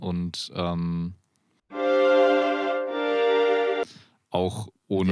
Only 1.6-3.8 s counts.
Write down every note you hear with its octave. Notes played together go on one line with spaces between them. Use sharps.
D4 G4 C5 F5
D4 G4 A#4 F5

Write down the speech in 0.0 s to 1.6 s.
Und ähm,